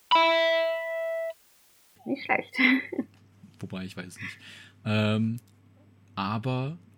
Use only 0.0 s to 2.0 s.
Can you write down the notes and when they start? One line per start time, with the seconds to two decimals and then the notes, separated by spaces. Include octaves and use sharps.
0.12 E5 B5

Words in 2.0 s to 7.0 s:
Nicht schlecht. wobei ich weiß es nicht. Ähm, aber